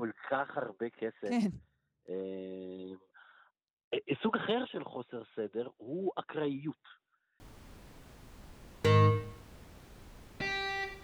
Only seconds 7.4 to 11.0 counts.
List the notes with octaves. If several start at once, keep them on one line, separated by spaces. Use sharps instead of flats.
G#2 D#3
G4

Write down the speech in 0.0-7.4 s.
שווה כל כך הרבה כסף. כן. אה, סוג אחר של חוסר סדר הוא אקראיות.